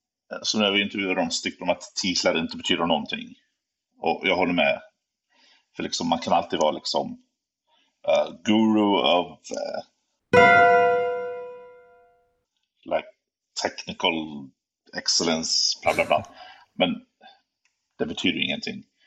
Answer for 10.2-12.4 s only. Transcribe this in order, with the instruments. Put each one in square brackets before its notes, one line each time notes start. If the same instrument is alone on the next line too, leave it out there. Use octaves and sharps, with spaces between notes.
[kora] B4 F5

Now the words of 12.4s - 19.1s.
like technical excellence, bla bla bla. Men det betyder ingenting.